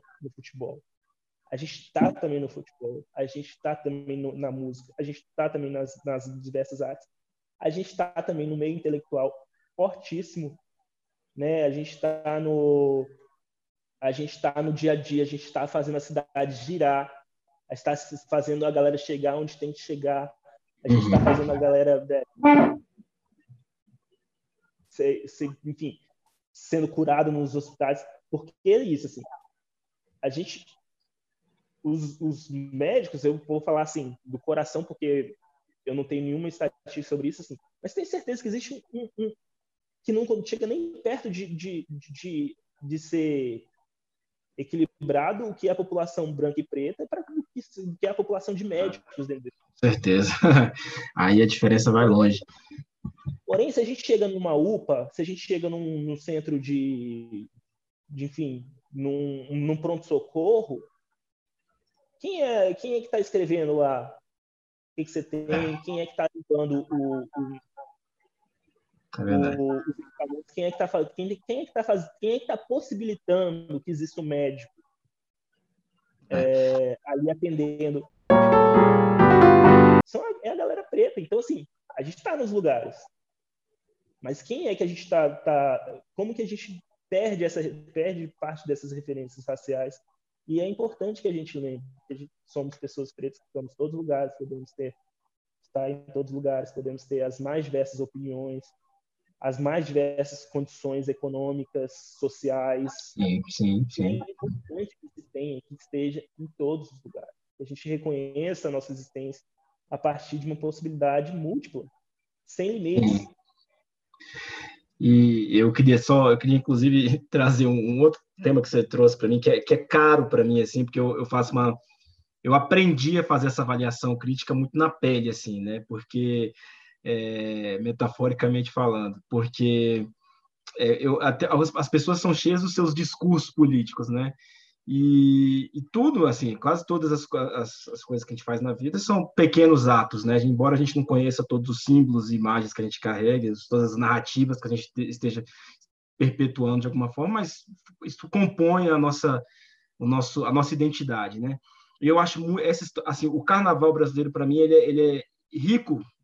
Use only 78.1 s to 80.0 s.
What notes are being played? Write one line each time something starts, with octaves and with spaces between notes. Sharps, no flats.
A#2 G3 A#3 C#5
A4
A#2 G3 A#3 G#4
G2 D3 G3 B3 G4
F#4
F4
G2 D3 G3 B3 F#4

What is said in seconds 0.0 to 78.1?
no futebol. A gente está também no futebol, a gente está também no, na música, a gente está também nas, nas diversas artes, a gente está também no meio intelectual fortíssimo, né? A gente está no a gente está no dia a dia, a gente está fazendo a cidade girar, está fazendo a galera chegar onde tem que chegar, a gente está fazendo a galera, né, se, se, enfim, sendo curado nos hospitais, porque é isso, assim, a gente, os, os médicos, eu vou falar assim, do coração, porque eu não tenho nenhuma estatística sobre isso, assim, mas tenho certeza que existe um, um que não chega nem perto de, de, de, de ser equilibrado o que é a população branca e preta para o que é a população de médicos dentro dele. Certeza. Aí a diferença vai longe. Porém, se a gente chega numa UPA, se a gente chega num, num centro de, de, enfim, num, num pronto-socorro, quem é, quem é que está escrevendo lá? O que, que, você tem? Quem é que está limpando o, o, é o, o, quem é que está quem, quem é que está fazendo, quem é que tá possibilitando que exista um médico é, ali atendendo?